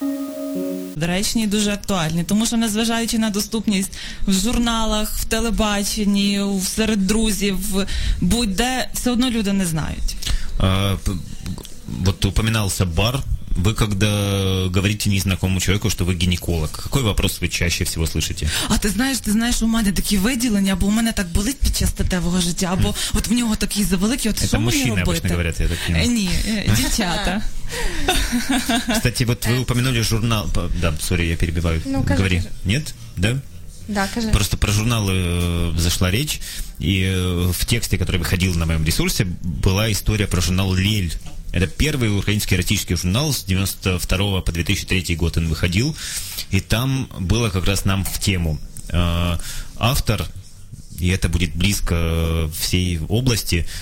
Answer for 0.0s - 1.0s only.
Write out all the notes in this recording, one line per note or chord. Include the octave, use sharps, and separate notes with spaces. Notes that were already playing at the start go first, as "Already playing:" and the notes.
C#4 D#5
C#4
F#3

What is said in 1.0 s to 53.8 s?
доречні і дуже актуальні. Тому що, незважаючи на доступність в журналах, в телебаченні, в- серед друзів, в- будь-де, все одно люди не знають. А, п- вот упоминался бар. Вы когда говорите незнакомому человеку, что вы гинеколог, какой вопрос вы чаще всего слышите? А ти знаєш, ти знаєш, у мене такі виділення, або у мене так болить під час статевого життя, або от в нього такий завеликий, от Это що мені мужчины робити? обычно говорят, я так Е, понимаю. Ні, е, дівчата. Кстати, вот вы упомянули журнал... п- Да, сори, я перебиваю. Ну, кажи, Говори. кажи. Нет? Да? Да, кажи. Просто про журналы э, зашла речь, и э, в тексте, который выходил на моем ресурсе, была история про журнал «Лель». Это первый украинский эротический журнал с 92 по 2003 год он выходил, и там было как раз нам в тему. Э, Автор, и это будет близко э, всей области,